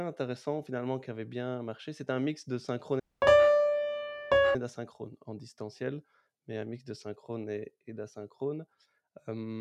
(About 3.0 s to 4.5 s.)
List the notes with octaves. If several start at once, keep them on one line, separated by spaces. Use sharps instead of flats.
C#5
D5
C#5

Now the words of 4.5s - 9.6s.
et d'asynchrone en distanciel, mais un mix de synchrone et, d'asynchrone.